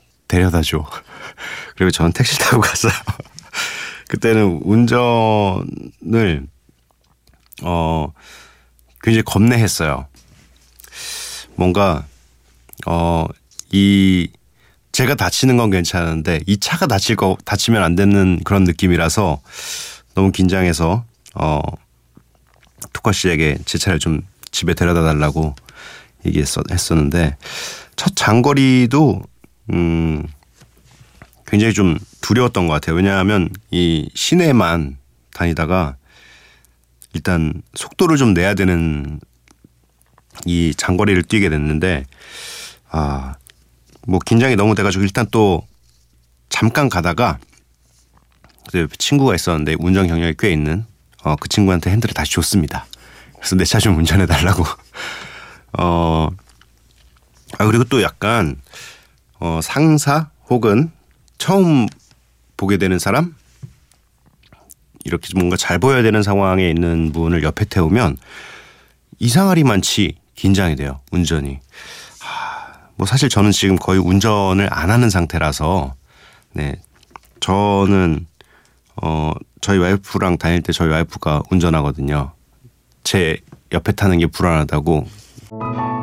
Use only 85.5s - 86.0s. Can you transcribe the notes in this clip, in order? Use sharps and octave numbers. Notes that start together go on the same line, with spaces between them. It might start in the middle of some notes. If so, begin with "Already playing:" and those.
Already playing: A2 A3
B2 B5 D#6
A5 C#6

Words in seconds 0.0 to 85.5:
데려다 줘. 그리고 저는 택시 타고 갔어요. 그때는 운전을 어 굉장히 겁내했어요. 뭔가 어이 제가 다치는 건 괜찮은데 이 차가 다칠 거 다치면 안 되는 그런 느낌이라서 너무 긴장해서 어 투커 씨에게 제 차를 좀 집에 데려다 달라고 얘기했었는데 첫 장거리도 음 굉장히 좀 두려웠던 것 같아요. 왜냐하면 이 시내만 다니다가 일단 속도를 좀 내야 되는 이 장거리를 뛰게 됐는데 아 뭐 긴장이 너무 돼가지고 일단 또 잠깐 가다가 친구가 있었는데 운전 경력이 꽤 있는 어, 그 친구한테 핸들을 다시 줬습니다. 그래서 내 차 좀 운전해 달라고. 어, 아, 그리고 또 약간 어, 상사 혹은 처음 보게 되는 사람 이렇게 뭔가 잘 보여야 되는 상황에 있는 분을 옆에 태우면 이상하리만치 긴장이 돼요. 운전이. 하, 뭐 사실 저는 지금 거의 운전을 안 하는 상태라서 네. 저는 어 저희 와이프랑 다닐 때 저희 와이프가 운전하거든요. 제 옆에 타는 게 불안하다고.